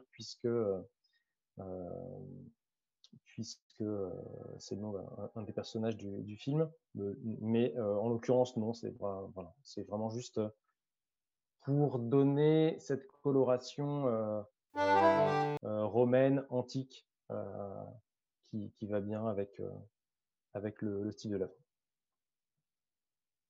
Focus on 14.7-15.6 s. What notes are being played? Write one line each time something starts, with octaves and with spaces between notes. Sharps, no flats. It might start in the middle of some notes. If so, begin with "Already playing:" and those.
G2 D4
G4
E4
D3
G4